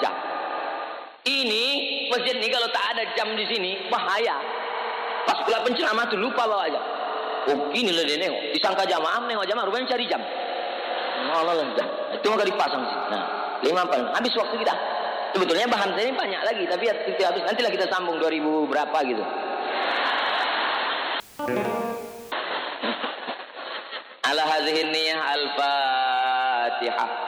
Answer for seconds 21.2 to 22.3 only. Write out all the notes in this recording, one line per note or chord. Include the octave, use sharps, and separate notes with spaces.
D4
B2
G#3
A#3